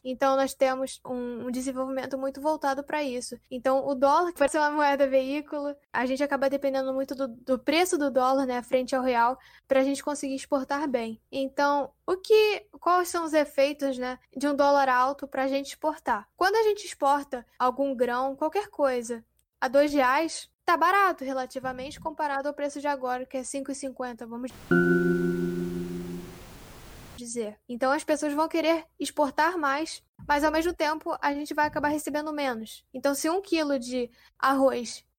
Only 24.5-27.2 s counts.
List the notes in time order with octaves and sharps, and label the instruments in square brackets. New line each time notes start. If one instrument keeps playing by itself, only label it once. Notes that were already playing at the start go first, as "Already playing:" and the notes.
[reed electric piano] F3 C4 F4 F#4 F6 F#6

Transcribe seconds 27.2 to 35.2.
dizer. Então as pessoas vão querer exportar mais, mas ao mesmo tempo a gente vai acabar recebendo menos. Então se um quilo de arroz